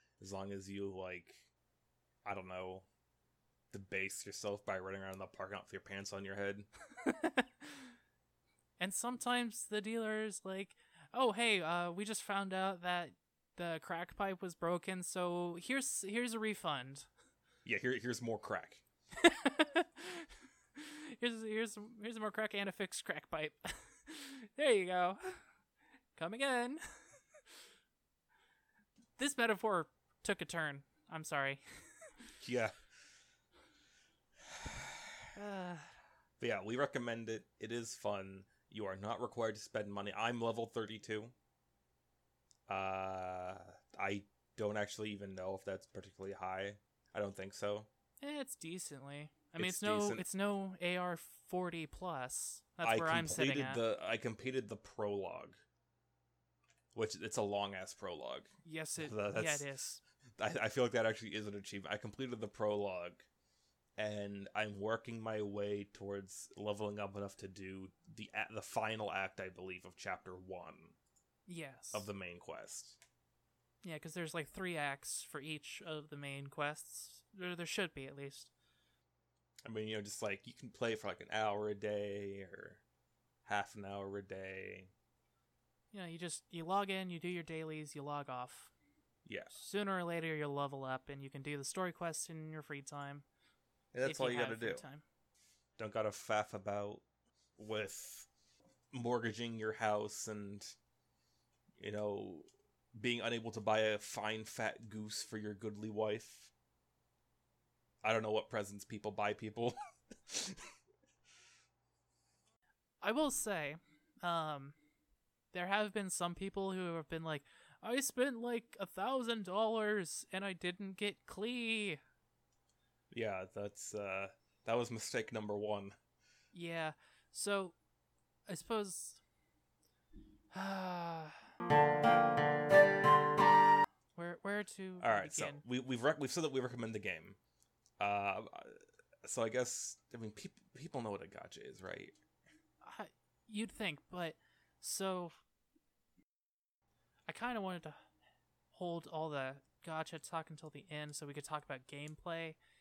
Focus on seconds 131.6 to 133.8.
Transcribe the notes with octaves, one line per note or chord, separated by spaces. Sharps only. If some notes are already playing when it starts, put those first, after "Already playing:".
Already playing: F3 A#3
D3 A5
F3 A#3 G5
D3
G3 D4 G4 D5
D3 C6
G3 D4 G4 A#5 C6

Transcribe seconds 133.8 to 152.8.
where where to All right, so begin? we we've rec- we've said that we recommend the game. Uh so I guess I mean people people know what a gacha is, right? I, you'd think, but so I kind of wanted to hold all the gacha talk until the end so we could talk about gameplay.